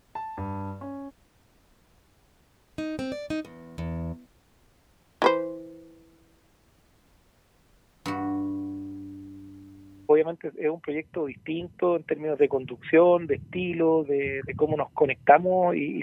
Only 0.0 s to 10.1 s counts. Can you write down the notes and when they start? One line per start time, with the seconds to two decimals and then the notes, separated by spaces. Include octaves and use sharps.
0.15 A5
0.37 G2
0.81 C#4
2.78 D#4
2.99 C4
3.12 D5
3.30 D#4
3.45 E2
3.78 E2
5.22 E3 B4 C5
8.06 G2 F#4